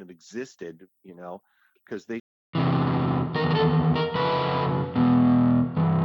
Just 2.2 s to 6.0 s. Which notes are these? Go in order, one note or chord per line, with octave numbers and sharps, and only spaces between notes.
E2 C3 E3
E2 C3 D#3 A#4
A#4
A4
A#4
F2 C#3 B4
E2 B2
G2 E3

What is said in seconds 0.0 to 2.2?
have existed, you know, because they